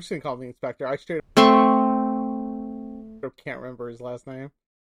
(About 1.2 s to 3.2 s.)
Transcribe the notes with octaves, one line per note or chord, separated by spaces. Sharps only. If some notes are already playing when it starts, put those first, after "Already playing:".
A3 C4 C6 C#6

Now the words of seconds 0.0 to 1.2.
just gonna call him the Inspector. I straight